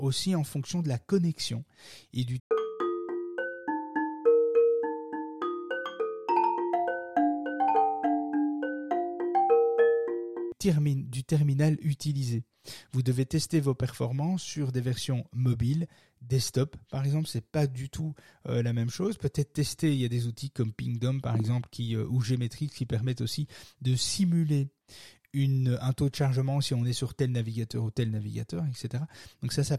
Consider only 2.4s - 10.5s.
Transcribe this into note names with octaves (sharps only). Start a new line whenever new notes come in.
A4
D6
F4 D#6
F4
C5
D#4
D#4
A#4
A#4
D#4
D#4
F4 D#6
C5
D6
A4
F4 A#5
A5
A#5
F4
F5
C5
D4 F5
C5
G5
A5
A4 G5
D4 F5
D4
C5
F4 F5
F4
G5
A#4
A#4 D#5
F4
F4